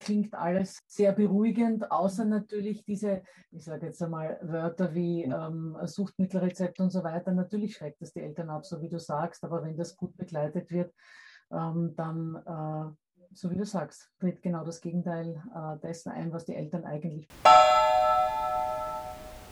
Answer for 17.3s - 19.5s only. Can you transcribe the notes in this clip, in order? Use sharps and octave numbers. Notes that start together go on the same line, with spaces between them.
D#5 F#5 A5 E6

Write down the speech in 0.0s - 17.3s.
Klingt alles sehr beruhigend, außer natürlich diese, ich sage jetzt einmal, Wörter wie ähm, Suchtmittelrezept und so weiter. Natürlich schreckt das die Eltern ab, so wie du sagst, aber wenn das gut begleitet wird, ähm, dann äh, so wie du sagst, tritt genau das Gegenteil äh, dessen ein, was die Eltern eigentlich